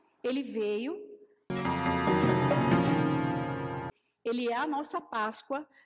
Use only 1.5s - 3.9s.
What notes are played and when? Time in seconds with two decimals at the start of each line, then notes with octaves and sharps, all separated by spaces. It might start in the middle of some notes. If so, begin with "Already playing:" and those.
Already playing: C#3 F#3 A#3
1.65 F2
1.86 F2
2.07 D#3 F#3
2.23 C3
2.29 F#3
2.40 C#3
2.51 A#2 C#4
2.71 C#3 F3
2.87 D#3